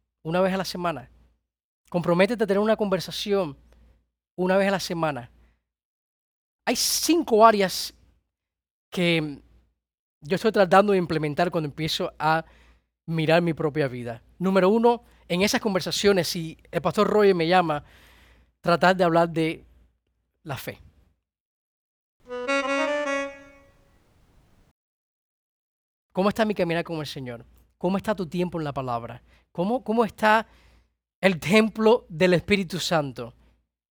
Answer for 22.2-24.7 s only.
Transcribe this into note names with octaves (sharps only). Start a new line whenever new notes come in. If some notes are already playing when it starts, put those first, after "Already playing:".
B3
C#4
C4
C#4
D#4
D4
C#4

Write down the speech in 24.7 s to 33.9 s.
¿Cómo está mi caminar con el Señor? ¿Cómo está tu tiempo en la palabra? ¿Cómo, cómo está el templo del Espíritu Santo?